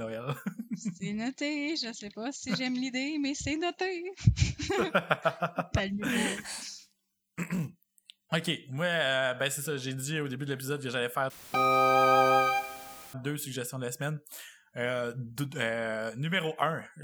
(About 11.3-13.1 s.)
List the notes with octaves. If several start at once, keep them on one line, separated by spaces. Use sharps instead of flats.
C3 G5 D#6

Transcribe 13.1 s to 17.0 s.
deux suggestions de la semaine. Euh, euh, numéro 1,